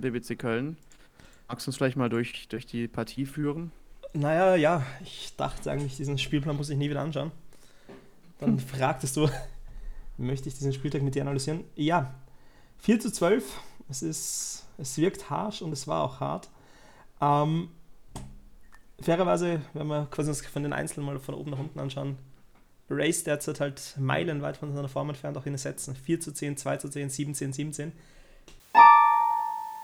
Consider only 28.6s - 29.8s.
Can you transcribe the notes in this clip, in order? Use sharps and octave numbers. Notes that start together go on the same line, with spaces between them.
A5 A#5 D6